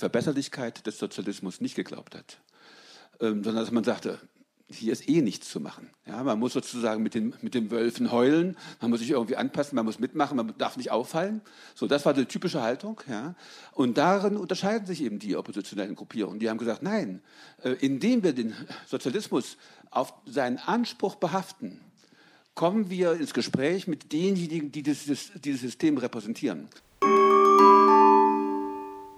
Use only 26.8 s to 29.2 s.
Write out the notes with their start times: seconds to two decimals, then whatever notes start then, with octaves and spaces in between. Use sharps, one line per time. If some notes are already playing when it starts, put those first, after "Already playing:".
27.02 A3 D4 G4 C#6
27.17 C#6
27.30 D6
27.45 D6
27.59 A3 D4 G4 B5
27.88 A5